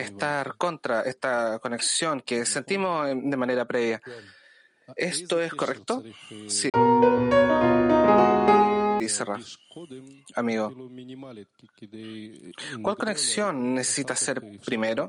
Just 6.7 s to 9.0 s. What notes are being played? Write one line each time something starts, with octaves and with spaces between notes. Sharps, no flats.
B2 A#4
B4
B2
C#5
D#4
B2 F4
D#4
G#3 G#4
F#4
G#3 G#4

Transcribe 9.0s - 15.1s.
dice Rav. Amigo, ¿cuál conexión necesita ser primero,